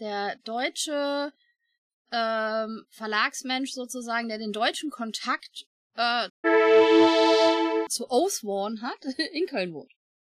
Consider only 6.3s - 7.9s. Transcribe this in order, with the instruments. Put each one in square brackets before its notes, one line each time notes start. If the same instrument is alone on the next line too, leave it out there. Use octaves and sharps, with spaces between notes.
[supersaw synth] E4 A4